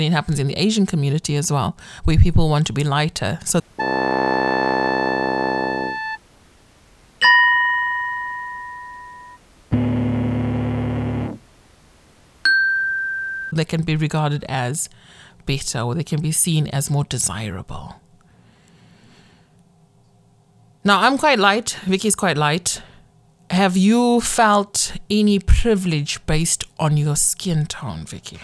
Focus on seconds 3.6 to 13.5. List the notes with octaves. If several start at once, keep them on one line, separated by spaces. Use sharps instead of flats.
C2 A5
B5 A6 A#6 F#7
D2 A2 B3
G6